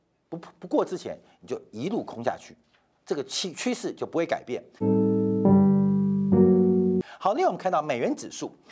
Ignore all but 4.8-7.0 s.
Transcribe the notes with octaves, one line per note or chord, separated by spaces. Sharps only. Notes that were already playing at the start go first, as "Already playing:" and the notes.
Already playing: A2 G3 C4 D#4 A4
G2 D3 G3
G2 F#3 A#3 F#4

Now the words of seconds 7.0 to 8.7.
好，另外我们看到美元指数